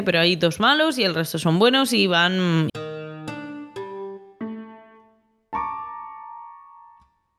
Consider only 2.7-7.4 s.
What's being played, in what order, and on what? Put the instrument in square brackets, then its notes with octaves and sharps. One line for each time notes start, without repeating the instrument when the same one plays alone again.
[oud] D#3
D4
G3
[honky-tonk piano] A3
[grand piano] A5 A#5 C#6 D6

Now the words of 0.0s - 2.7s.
pero hay dos malos y el resto son buenos y van